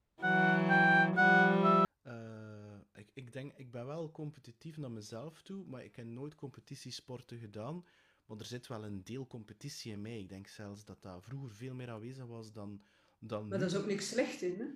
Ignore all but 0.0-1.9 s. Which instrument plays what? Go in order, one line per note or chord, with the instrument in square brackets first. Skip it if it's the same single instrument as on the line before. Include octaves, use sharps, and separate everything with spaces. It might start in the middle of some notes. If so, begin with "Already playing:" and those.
[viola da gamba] E3 F#3 [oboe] F#5
[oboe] G5
[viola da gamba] F3 G3 [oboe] F#5
[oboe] E5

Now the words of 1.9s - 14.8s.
uh, ik, ik denk, ik ben wel competitief naar mezelf toe, maar ik heb nooit competitiesporten gedaan. Maar er zit wel een deel competitie in mij. Ik denk zelfs dat dat vroeger veel meer aanwezig was dan. dan maar dat is ook niks slecht in, hè?